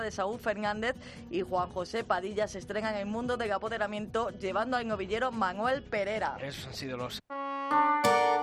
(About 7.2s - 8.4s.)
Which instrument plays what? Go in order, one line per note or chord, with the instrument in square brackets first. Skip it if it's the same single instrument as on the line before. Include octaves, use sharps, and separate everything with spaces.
[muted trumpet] C#4
[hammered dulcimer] D4
[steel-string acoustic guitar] A4 A#4 [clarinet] D5 [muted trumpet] F#5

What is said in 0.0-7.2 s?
de Saúl Fernández y Juan José Padilla se estrenan en el mundo del apoderamiento llevando al novillero Manuel Pereira. Esos han sido los